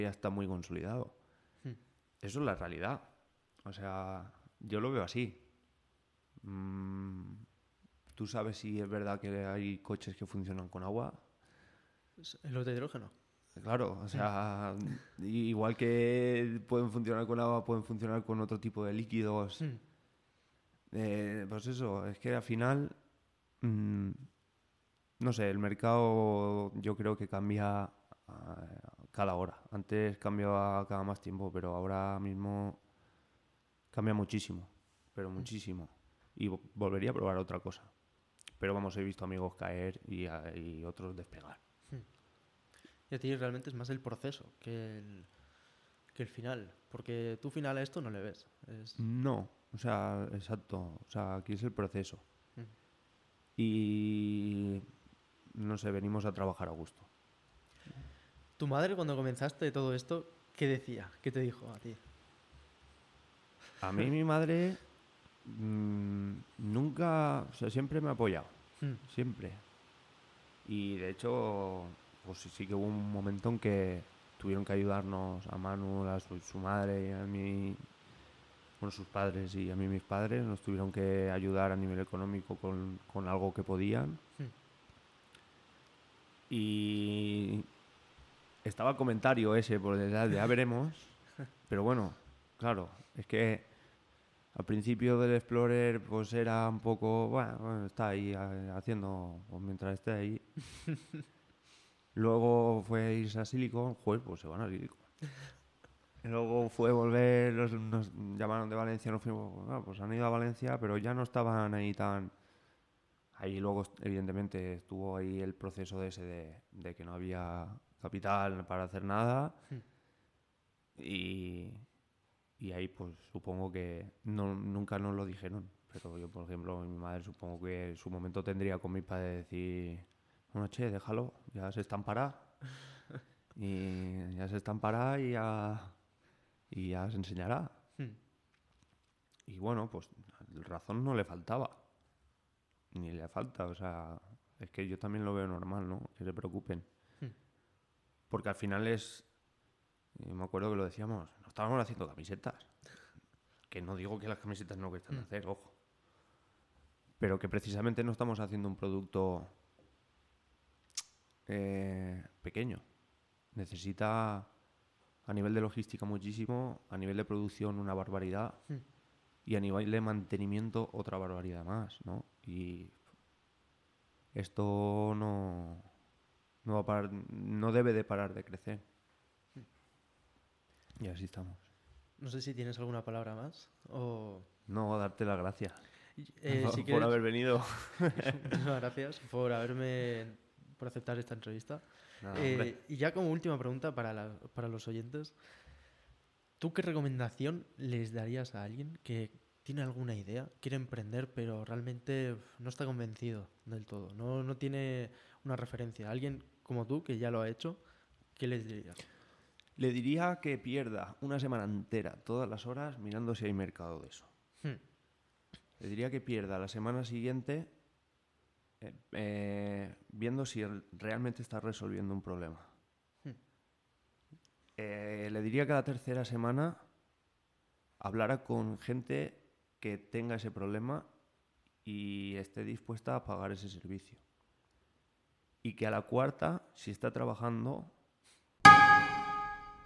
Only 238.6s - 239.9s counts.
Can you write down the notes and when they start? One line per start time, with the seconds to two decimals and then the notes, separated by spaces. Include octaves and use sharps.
238.65 G#4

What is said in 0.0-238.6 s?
ya está muy consolidado. Hmm. Eso es la realidad. O sea, yo lo veo así. Mm, ¿Tú sabes si es verdad que hay coches que funcionan con agua? Los de hidrógeno. Claro, o sea, igual que pueden funcionar con agua, pueden funcionar con otro tipo de líquidos. Hmm. Eh, pues eso, es que al final, mm, no sé, el mercado yo creo que cambia eh, cada hora. Antes cambiaba cada más tiempo, pero ahora mismo cambia muchísimo, pero muchísimo. Y vo- volvería a probar otra cosa. Pero vamos, he visto amigos caer y, a- y otros despegar. Y a ti realmente es más el proceso que el, que el final. Porque tú final a esto no le ves. Es... No, o sea, exacto. O sea, aquí es el proceso. Mm. Y no sé, venimos a trabajar a gusto. Tu madre cuando comenzaste todo esto, ¿qué decía? ¿Qué te dijo a ti? A mí mi madre mm, nunca, o sea, siempre me ha apoyado, Hmm. siempre. Y de hecho, pues sí, que hubo un momento en que tuvieron que ayudarnos a Manu, a su, su madre y a mí bueno, sus padres y a mí mis padres nos tuvieron que ayudar a nivel económico con, con algo que podían. Hmm. Y estaba el comentario ese por detrás de ya veremos, pero bueno, claro, es que al principio del Explorer pues era un poco, bueno, bueno, está ahí eh, haciendo, pues, mientras esté ahí. Luego fue irse a Silicon, joder, pues se van a Silicon. Luego fue volver, los- nos llamaron de Valencia, nos fuimos, bueno, pues han ido a Valencia, pero ya no estaban ahí tan... Ahí luego, evidentemente, estuvo ahí el proceso de ese de, de que no había capital para hacer nada. Y, y ahí, pues supongo que no, nunca nos lo dijeron. Pero yo, por ejemplo, mi madre supongo que en su momento tendría con mi padre de decir, bueno, che, déjalo, ya se están para. Y ya se están para y ya, y ya se enseñará. Hmm. Y bueno, pues razón no le faltaba. Ni le falta, o sea, es que yo también lo veo normal, ¿no? Que se preocupen. Porque al final es. Yo me acuerdo que lo decíamos, estábamos haciendo camisetas. Que no digo que las camisetas no cuestan hacer, ojo. Pero que precisamente no estamos haciendo un producto eh, pequeño. Necesita a nivel de logística muchísimo, a nivel de producción una barbaridad y a nivel de mantenimiento otra barbaridad más, ¿no? Y esto no, no va a parar, no debe de parar de crecer. Y así estamos. No sé si tienes alguna palabra más o... No, darte las gracias Eh, por, si por quieres- haber venido. Muchísimas gracias por haberme por aceptar esta entrevista. Eh, y ya como última pregunta para, la- para los oyentes, ¿tú qué recomendación les darías a alguien que tiene alguna idea, quiere emprender, pero realmente no está convencido del todo? No, no tiene una referencia. Alguien como tú, que ya lo ha hecho, ¿qué les dirías? Le diría que pierda una semana entera, todas las horas, mirando si hay mercado de eso. Hmm. Le diría que pierda la semana siguiente eh, eh, viendo si realmente está resolviendo un problema. Hmm. Eh, le diría que la tercera semana hablara con gente que tenga ese problema y esté dispuesta a pagar ese servicio. Y que a la cuarta, si está trabajando